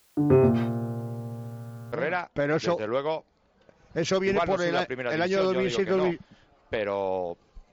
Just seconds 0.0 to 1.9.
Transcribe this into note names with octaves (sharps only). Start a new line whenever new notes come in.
D3
C3
A#2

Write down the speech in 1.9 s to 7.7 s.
Herrera, Pero eso- desde luego... Eso viene no por el, a primera el año división, yo digo 2006 que no, 2000 pero